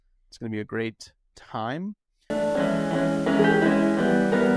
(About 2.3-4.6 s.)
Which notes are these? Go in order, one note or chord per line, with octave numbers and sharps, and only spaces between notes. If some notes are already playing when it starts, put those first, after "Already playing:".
Already playing: E3 A3 D4
E3 G#3 C#4
E3 G#3 C#4
E3 G#3 C#4 A#4
G#4
G4
E3 G#3 C#4 E4
E3 G3 B3
E3 G3 B3 A#4